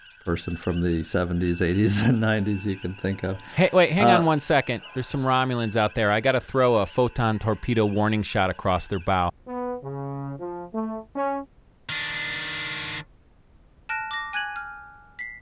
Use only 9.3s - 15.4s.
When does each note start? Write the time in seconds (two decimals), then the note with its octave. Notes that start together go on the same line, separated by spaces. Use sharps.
9.47 B3
9.83 C#3
10.38 F3
10.73 A3
11.15 C#4
11.89 D#3 D4
13.89 A5 F6 F#6 A#6 D7
14.11 D6 A#6
14.33 G#5 F#6 G#6 D#7 F#7
14.56 F6
15.19 B6 C7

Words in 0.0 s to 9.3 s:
person from the 70s, 80s, and 90s you can think of. Hey, wait, hang Uh, on one second. There's some Romulans out there. I got to throw a photon torpedo warning shot across their bow.